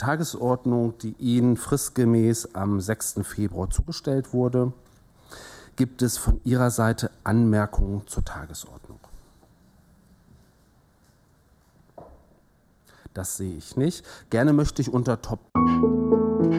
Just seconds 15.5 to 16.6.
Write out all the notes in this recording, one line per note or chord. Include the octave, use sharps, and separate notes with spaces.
E2 C#6
A3
A3
E3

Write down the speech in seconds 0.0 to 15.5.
Tagesordnung, die Ihnen fristgemäß am 6. Februar zugestellt wurde. Gibt es von Ihrer Seite Anmerkungen zur Tagesordnung? Das sehe ich nicht. Gerne möchte ich unter Top